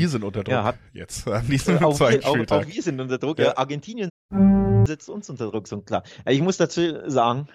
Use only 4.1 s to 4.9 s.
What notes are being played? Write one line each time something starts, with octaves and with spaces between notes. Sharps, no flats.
A1 A2 G3